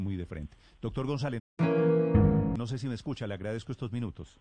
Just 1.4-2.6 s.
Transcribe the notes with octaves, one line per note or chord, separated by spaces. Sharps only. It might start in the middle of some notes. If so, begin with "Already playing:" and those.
E3 A#3 C#4
G#1 G#2